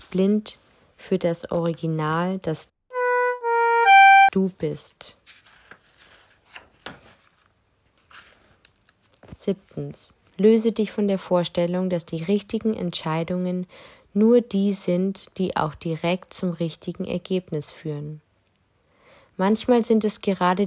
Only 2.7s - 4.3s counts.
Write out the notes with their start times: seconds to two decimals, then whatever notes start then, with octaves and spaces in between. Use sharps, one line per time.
2.93 B4
3.43 A#4
3.85 G5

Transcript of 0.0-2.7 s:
blind für das Original, das